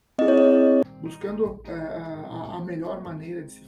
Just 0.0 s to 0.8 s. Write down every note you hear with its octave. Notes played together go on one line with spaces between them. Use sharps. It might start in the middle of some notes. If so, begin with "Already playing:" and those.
C4 E4 G#4 D#5
C#5
D#5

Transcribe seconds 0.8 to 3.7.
buscando é, a, a, melhor maneira de se